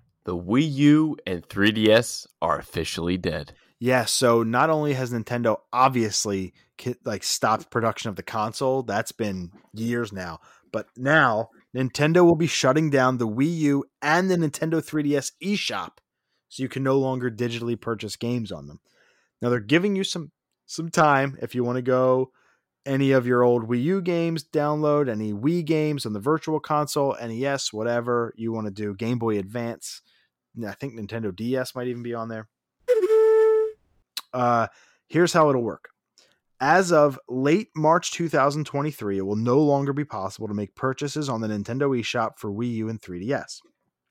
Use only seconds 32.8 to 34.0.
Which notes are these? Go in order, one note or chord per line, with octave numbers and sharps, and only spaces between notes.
B4
A4
F#4
A4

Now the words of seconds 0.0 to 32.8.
the Wii U and 3DS are officially dead. Yeah, so not only has Nintendo obviously like stopped production of the console, that's been years now, but now Nintendo will be shutting down the Wii U and the Nintendo 3DS eShop so you can no longer digitally purchase games on them. Now they're giving you some some time if you want to go any of your old Wii U games, download any Wii games on the Virtual Console, NES, whatever you want to do, Game Boy Advance. I think Nintendo DS might even be on there.